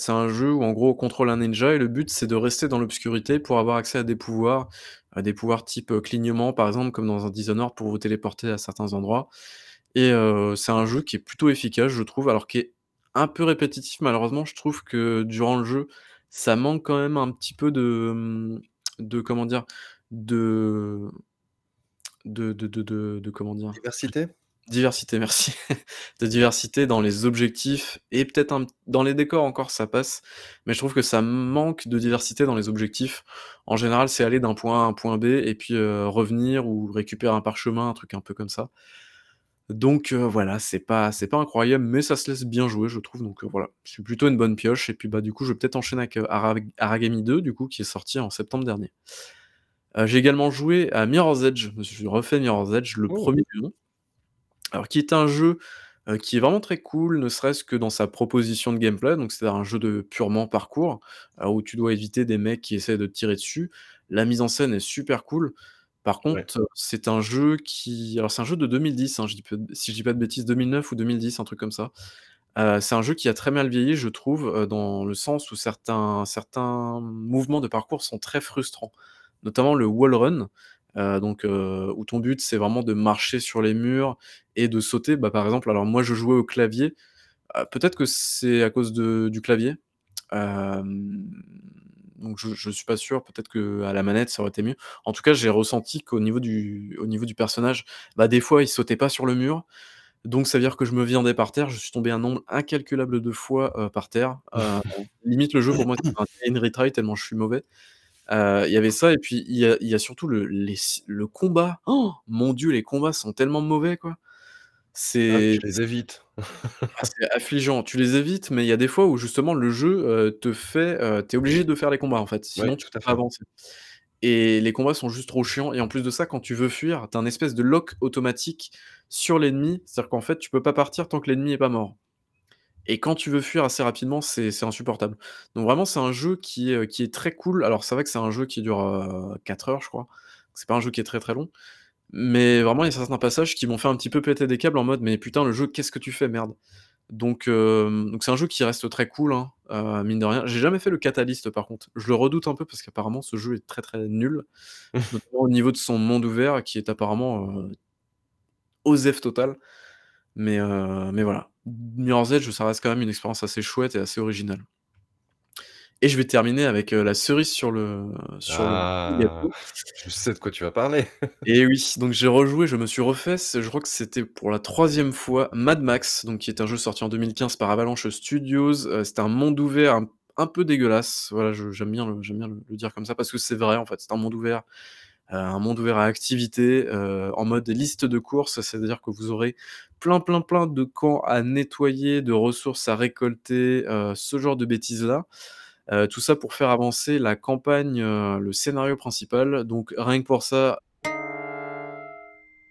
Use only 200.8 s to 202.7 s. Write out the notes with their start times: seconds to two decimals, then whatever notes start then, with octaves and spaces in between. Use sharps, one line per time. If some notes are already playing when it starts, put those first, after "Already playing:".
201.05 D3 D#4 G#4 E5 F5 C7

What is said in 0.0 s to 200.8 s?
C'est un jeu où en gros on contrôle un ninja et le but c'est de rester dans l'obscurité pour avoir accès à des pouvoirs, à des pouvoirs type, heu, clignement par exemple comme dans un Dishonored pour vous téléporter à certains endroits et heu, c'est un jeu qui est plutôt efficace je trouve, alors qui est un peu répétitif malheureusement. Je trouve que durant le jeu, ça manque quand même un petit peu de, de comment dire? De de de de de de comment dire? Diversité? Diversité, merci. De diversité dans les objectifs et peut-être un dans les décors encore ça passe, mais je trouve que ça manque de diversité dans les objectifs. En général, c'est aller d'un point A à un point B et puis, heu, revenir ou récupérer un parchemin, un truc un peu comme ça. Donc heu, voilà, c'est pas c'est pas incroyable, mais ça se laisse bien jouer je trouve, donc heu, voilà. C'est plutôt une bonne pioche et puis, bah, du coup, je vais peut-être enchaîner avec, Arag Aragami 2 du coup qui est sorti en septembre dernier. Heu, j'ai également joué à Mirror's Edge, je me suis refait Mirror's Edge, le Oh! 1er du nom. Alors qui est un jeu, heu, qui est vraiment très cool, ne serait-ce que dans sa proposition de gameplay, donc c'est un jeu de purement parcours, heu, où tu dois éviter des mecs qui essaient de te tirer dessus. La mise en scène est super cool. Par contre, c'est un jeu qui alors c'est un jeu de 2010, hein, je dis si je dis pas de bêtises, 2009 ou 2010, un truc comme ça. C'est un jeu qui a très mal vieilli je trouve, dans le sens où certains certains mouvements de parcours sont très frustrants. Notamment le wall run, heu, donc heu, où ton but c'est vraiment de marcher sur les murs et de sauter. Bah, par exemple, alors moi je jouais au clavier, heu, peut-être que c'est à cause de du clavier, donc je je suis pas sûr, peut-être qu'à la manette ça aurait été mieux. En tout cas, j'ai ressenti qu'au niveau du au niveau du personnage, bah, des fois il sautait pas sur le mur, donc ça veut dire que je me viandais par terre, je suis tombé un nombre incalculable de fois, par terre, limite le jeu pour moi c'était un retry tellement je suis mauvais. Heu, il y avait ça et puis il y a il y a surtout le les s le combat, mon Dieu, les combats sont tellement mauvais quoi. Ah, C'est tu les évites? ah c'est affligeant. Tu les évites, mais il y a des fois où justement le jeu, heu, te fait, heu tu es obligé de faire les combats en fait, Ouais, sinon tu peux pas avancer et les combats sont juste trop chiants et en plus de ça, quand tu veux fuir, tu as un espèce de lock automatique sur l'ennemi. C'est-à-dire qu'en fait, tu peux pas partir tant que l'ennemi est pas mort et quand tu veux fuir assez rapidement, c'est insupportable. Donc vraiment, c'est un jeu qui est, heu, qui est très cool. Alors c'est vrai que c'est un jeu qui dure, heu, 4 heures je crois. C'est pas un jeu qui est très, très long, mais vraiment il y a certains passages qui m'ont fait un petit peu péter des câbles en mode: «Mais putain le jeu, qu'est-ce que tu fais merde?» donc donc c'est un jeu qui reste très cool, hein, heu, mine de rien. J'ai jamais fait le Catalyst par contre. Je le redoute un peu parce qu'apparemment ce jeu est très, très nul, notamment au niveau de son monde ouvert qui est apparemment, heu OZEF total, mais mais voilà. Mirror's Edge, ça reste quand même une expérience assez chouette et assez originale et je vais terminer avec, heu, la cerise sur le sur le Ah! Je sais de quoi tu vas parler. et oui, donc j'ai rejoué, je me suis refait je crois que c'était pour la 3e fois Mad Max, donc qui est un jeu sorti en 2015 par Avalanche Studios, heu, c'était un monde ouvert un un peu dégueulasse, voilà, j'aime bien le j'aime bien le le dire comme ça parce que c'est vrai en fait, c'est un monde ouvert, un monde ouvert à activités, heu, en mode liste de courses. C'est-à-dire que vous aurez plein, plein, plein de camps à nettoyer, de ressources à récolter, heu, ce genre de bêtises-là. Tout ça pour faire avancer la campagne, le scénario principal, donc rien que pour ça,